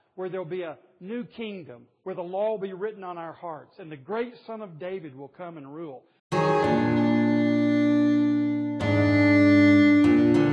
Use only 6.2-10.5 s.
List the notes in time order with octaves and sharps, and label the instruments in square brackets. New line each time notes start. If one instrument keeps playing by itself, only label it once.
[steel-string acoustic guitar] D#3 F#3 [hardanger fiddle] G#4
[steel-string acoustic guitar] A#2 [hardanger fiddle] D4
[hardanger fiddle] D4
[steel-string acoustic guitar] G#2 [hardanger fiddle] D4
[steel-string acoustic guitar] A#2
A#2 D3